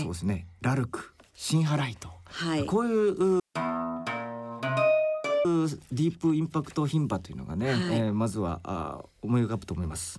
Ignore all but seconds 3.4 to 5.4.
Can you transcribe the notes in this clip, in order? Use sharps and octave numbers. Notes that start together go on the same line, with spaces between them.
E2
A#2
C3
D#5
D5